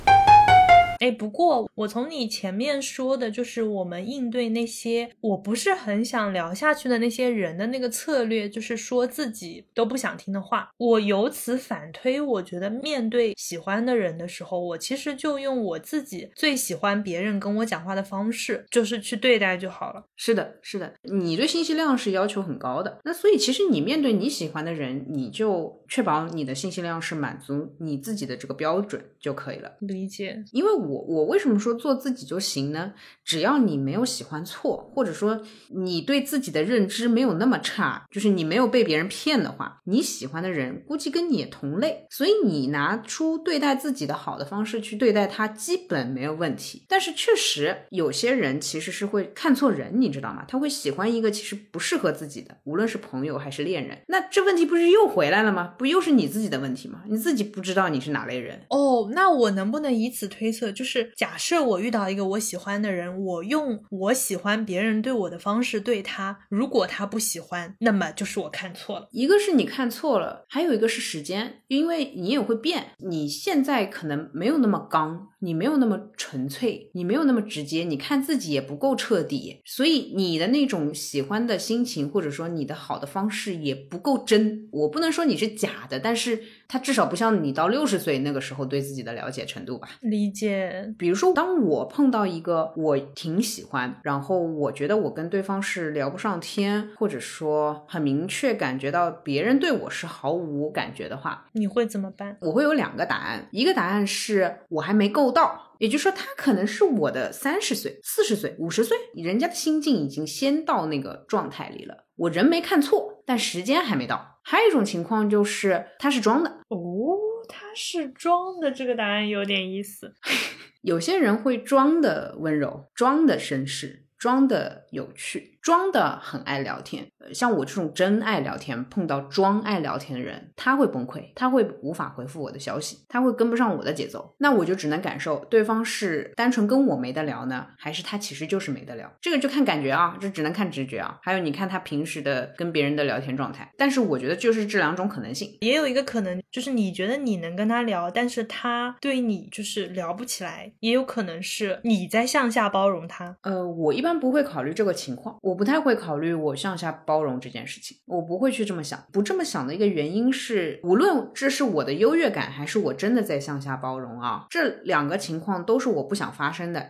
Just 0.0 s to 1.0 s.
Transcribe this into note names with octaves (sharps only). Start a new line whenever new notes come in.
G5
G#5
F#5
F5